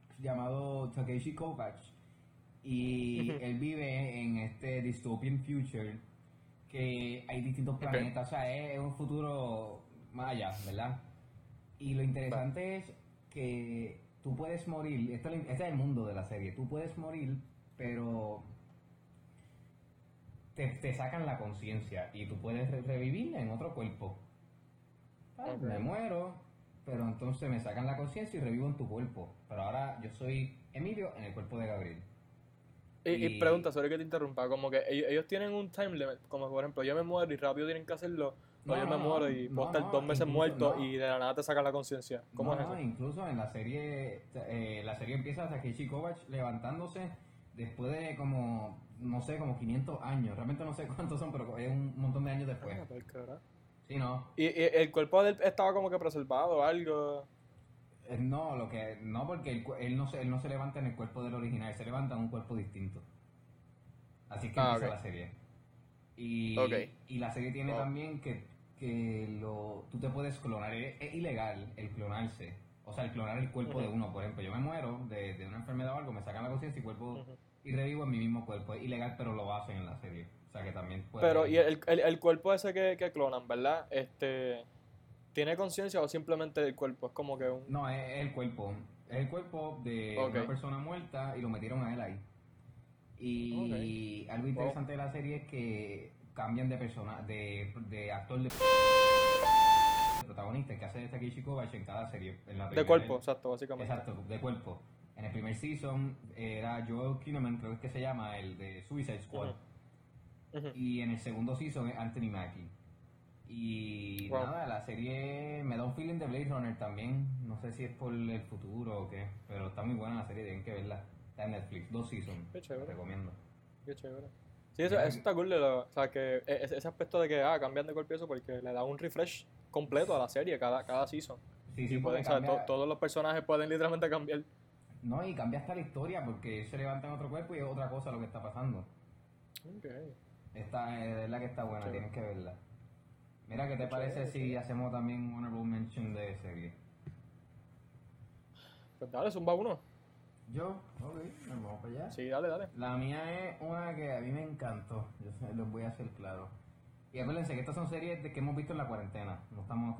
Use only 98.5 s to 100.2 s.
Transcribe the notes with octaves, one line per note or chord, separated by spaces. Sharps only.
C5
A5